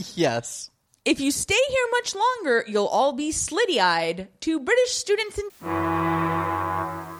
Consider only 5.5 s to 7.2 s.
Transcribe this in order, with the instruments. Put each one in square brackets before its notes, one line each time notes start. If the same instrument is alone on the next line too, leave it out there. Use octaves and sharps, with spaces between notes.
[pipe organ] F#2 [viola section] E3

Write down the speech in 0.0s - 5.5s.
Yes. If you stay here much longer, you'll all be slitty eyed to British students in